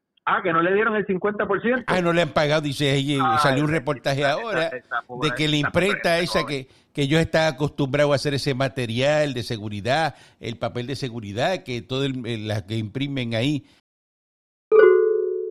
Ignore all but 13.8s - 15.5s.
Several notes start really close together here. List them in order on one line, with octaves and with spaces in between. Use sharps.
A4 G#4 C5 F#4